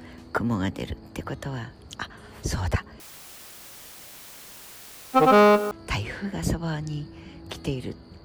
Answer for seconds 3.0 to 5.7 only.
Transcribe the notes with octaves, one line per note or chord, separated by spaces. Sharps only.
C4
D#3
C4
G#3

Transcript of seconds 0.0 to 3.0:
雲が出るってことはあそうだ